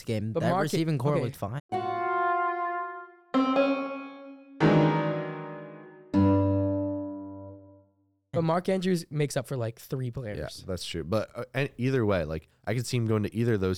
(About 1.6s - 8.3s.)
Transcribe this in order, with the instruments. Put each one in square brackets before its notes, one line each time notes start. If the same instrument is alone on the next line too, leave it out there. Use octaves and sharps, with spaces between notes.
[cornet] F4 [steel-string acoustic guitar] F#4 F5 F#5
[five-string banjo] C4
C#4
[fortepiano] D#3 E3 F#3 G#3 D4 D#4
[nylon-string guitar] G2 D4